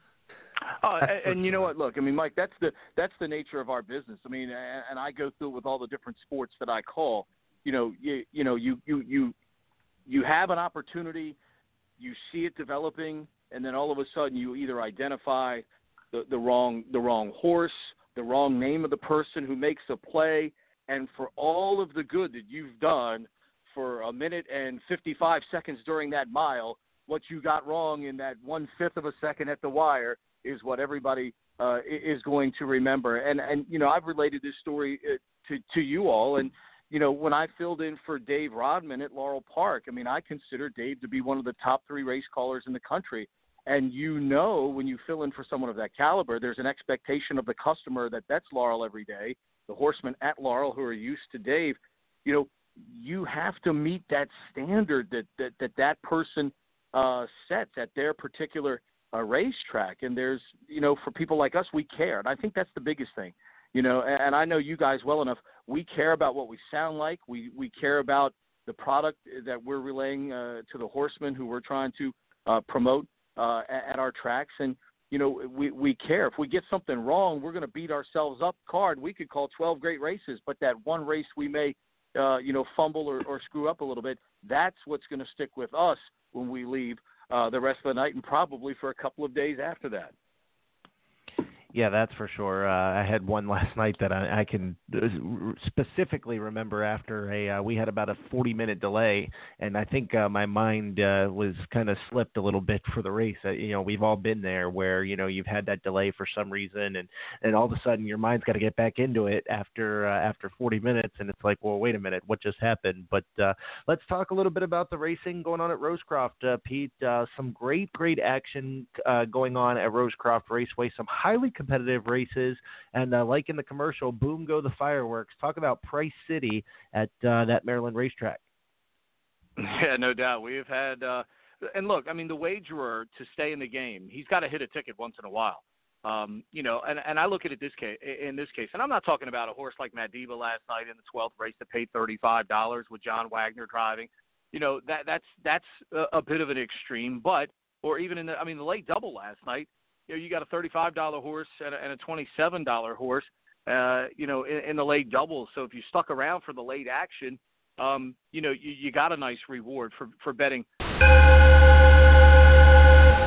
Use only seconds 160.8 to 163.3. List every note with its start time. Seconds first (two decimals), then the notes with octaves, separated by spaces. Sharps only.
161.01 D2 C5 G#5 F#6